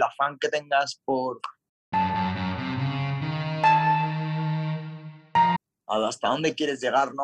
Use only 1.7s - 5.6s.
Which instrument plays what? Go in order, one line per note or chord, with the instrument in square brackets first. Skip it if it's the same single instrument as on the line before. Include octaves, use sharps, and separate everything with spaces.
[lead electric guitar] F#2 [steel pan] A5
[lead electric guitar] F#2
F#2
C3
C#3
D#3
[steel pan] A5
[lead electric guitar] F3 [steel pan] A#5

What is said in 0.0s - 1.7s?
afán que tengas por